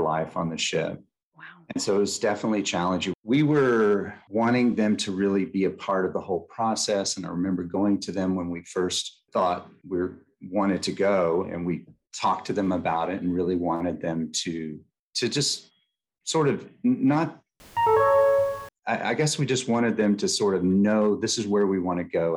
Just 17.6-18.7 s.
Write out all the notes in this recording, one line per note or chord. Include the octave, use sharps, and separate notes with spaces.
A#5
A4
C#5